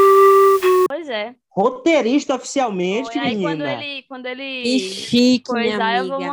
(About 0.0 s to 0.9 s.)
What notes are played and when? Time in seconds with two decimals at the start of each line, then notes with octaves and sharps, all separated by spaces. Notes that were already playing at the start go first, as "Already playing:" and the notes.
Already playing: G4
0.62 F#4